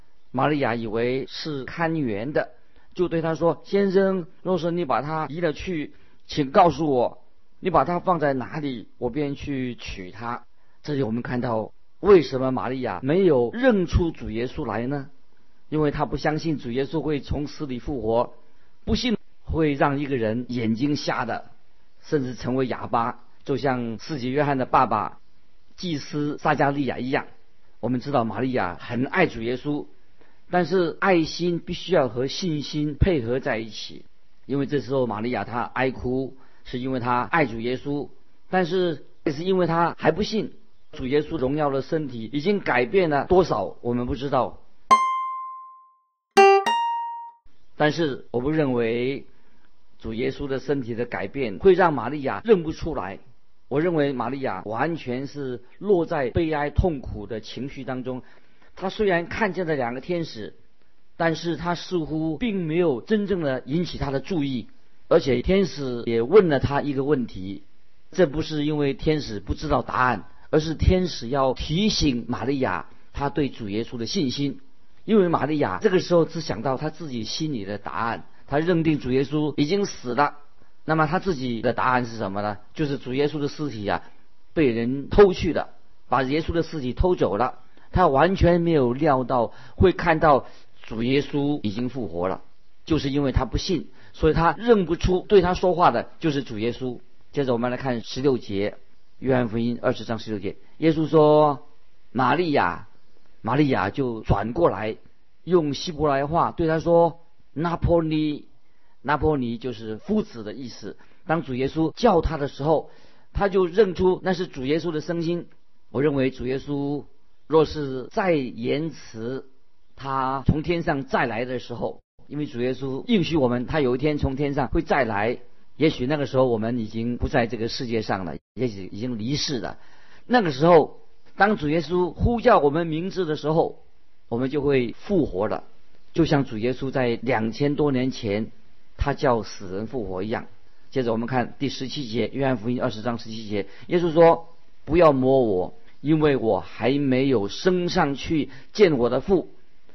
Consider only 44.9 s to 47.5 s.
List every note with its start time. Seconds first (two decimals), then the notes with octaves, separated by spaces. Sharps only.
44.91 C6
46.37 G4
46.66 A#5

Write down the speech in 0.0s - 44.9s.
玛利亚以为是看园的，就对他说：“先生，若是你把他移了去，请告诉我，你把它放在哪里，我便去取它。”这里我们看到，为什么玛利亚没有认出主耶稣来呢？因为他不相信主耶稣会从死里复活，不信会让一个人眼睛瞎的，甚至成为哑巴，就像四级约翰的爸爸祭司撒加利亚一样。我们知道玛利亚很爱主耶稣，但是爱心必须要和信心配合在一起。因为这时候玛利亚她哀哭，是因为他爱主耶稣，但是也是因为他还不信主耶稣荣耀的身体已经改变了多少，我们不知道。